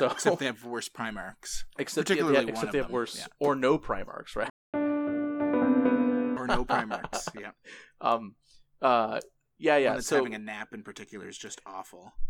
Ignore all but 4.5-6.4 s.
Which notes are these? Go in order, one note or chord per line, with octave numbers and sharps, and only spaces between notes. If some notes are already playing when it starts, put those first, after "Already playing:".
D4
D4
D4
B3
C4
B3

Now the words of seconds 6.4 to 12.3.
Or no Primarchs. yeah. um, uh, yeah, One yeah. that's So having a nap in particular is just awful.